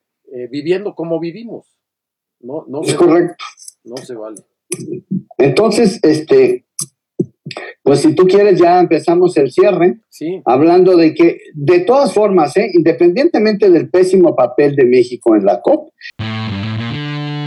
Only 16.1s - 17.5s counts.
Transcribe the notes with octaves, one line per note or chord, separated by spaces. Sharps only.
A2
G2
A2
A#2
D3